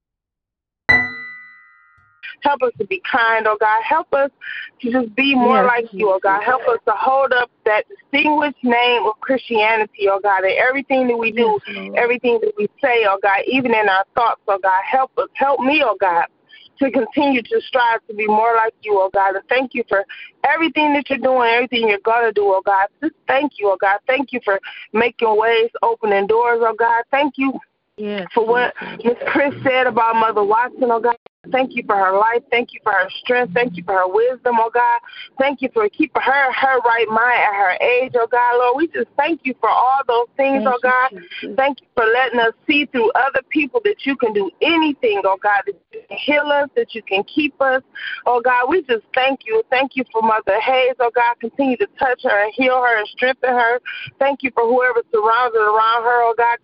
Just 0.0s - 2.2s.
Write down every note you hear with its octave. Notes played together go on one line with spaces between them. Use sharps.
B6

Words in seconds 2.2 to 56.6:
Help us to be kind, oh God. Help us to just be more yes. like you, oh God. Help us to hold up that distinguished name of Christianity, oh God, in everything that we do, everything that we say, oh God, even in our thoughts, oh God. Help us. Help me, oh God to continue to strive to be more like you, oh God. And thank you for everything that you're doing, everything you're going to do, oh God. Just thank you, oh God. Thank you for making ways, opening doors, oh God. Thank you yes, for what Miss Chris said about Mother Watson, oh God. Thank you for her life. Thank you for her strength. Thank you for her wisdom, oh God. Thank you for keeping her her right mind at her age, oh God, Lord. We just thank you for all those things, thank oh God. You, thank you for letting us see through other people that you can do anything, oh God, that you can heal us, that you can keep us. Oh God, we just thank you. Thank you for Mother Hayes, oh God. Continue to touch her and heal her and strengthen her. Thank you for whoever surrounds her around her, oh God.